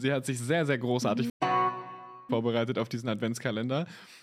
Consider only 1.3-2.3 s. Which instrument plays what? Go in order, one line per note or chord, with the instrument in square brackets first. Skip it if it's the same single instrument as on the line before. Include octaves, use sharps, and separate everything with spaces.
[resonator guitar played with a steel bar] B2 F#3 B3 F#4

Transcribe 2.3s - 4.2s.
vorbereitet auf diesen Adventskalender.